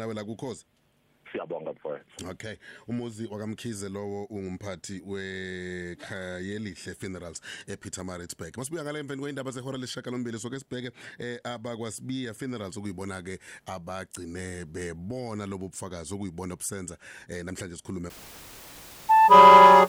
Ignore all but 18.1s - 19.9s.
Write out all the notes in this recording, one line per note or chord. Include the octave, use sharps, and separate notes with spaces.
A5
F#3 G3 G#4 B5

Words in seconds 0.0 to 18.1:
nawe la kukhoza. Siyabonga mfowethu. Okay. Umuzi wakamkhize lowo ungumphathi wekhayelihle funerals ePietermaritzburg masibuya ngale emveni kweindaba zehora leshaka lombili soke sibheke eh, abakwasibiya funerals ukuyibona ke abagcine bebona lobo bufakazi okuyibona obusenza eh, namhlanje sikhulume